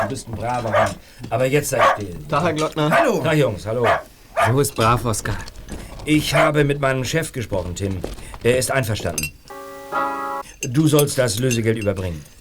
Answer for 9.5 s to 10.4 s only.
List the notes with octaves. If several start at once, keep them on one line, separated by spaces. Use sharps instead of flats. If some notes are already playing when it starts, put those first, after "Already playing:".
Already playing: C#4 G4
G3 C#4 E4 G#4